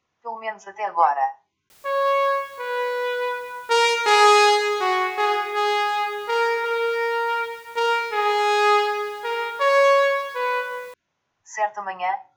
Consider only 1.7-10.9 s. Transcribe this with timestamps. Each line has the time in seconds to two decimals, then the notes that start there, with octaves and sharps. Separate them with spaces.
1.85 C#5
2.59 B4
3.70 A#4
4.07 G#4
4.81 F#4
5.18 G#4
5.54 G#4
6.28 A#4
6.65 A#4
7.76 A#4
8.13 G#4
9.24 A#4
9.60 C#5
10.35 B4